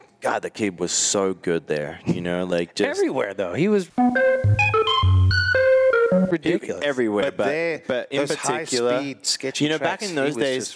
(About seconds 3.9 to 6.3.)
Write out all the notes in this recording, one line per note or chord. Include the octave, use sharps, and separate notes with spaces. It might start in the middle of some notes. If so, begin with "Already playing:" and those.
B3
C5
G#2
G#5
A4
C6
F#2
F#6
C5
A#4
F#3